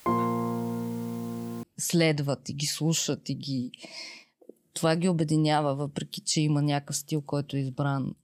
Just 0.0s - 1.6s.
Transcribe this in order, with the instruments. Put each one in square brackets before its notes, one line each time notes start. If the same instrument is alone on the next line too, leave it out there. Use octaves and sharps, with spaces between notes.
[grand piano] A#2 F3 A#3 C6